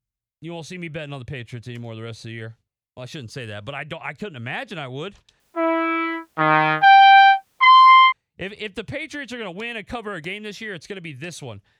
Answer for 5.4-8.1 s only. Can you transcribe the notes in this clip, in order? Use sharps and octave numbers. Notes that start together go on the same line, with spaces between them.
E4
D#3
G5
C6